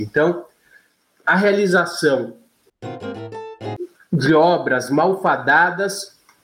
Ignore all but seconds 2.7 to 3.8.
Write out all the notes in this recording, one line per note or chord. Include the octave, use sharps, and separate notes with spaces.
B2 D#3 C4 F4
G2 G#3 A#3 C4
A2 E4 G#4 A#4
A4 A5
A2 C#3 C4 D#4 F#4 G#4